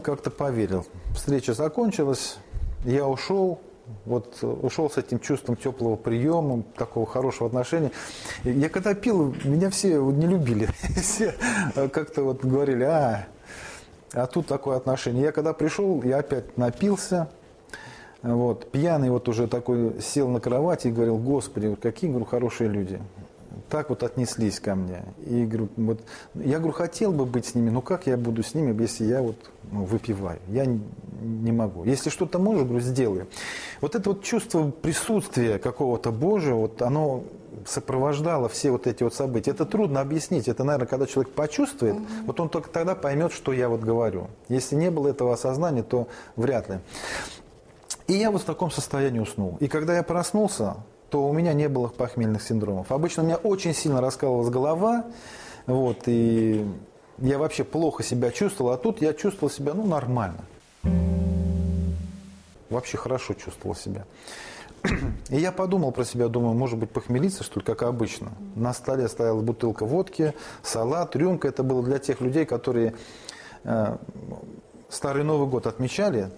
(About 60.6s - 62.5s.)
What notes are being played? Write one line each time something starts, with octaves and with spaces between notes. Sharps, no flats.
E2 F3 G3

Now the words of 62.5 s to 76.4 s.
вообще хорошо чувствовал себя. И я подумал про себя, думаю, может быть, похмелиться, что ли, как обычно. На столе стояла бутылка водки, салат, рюмка. Это было для тех людей, которые э, Старый Новый год отмечали,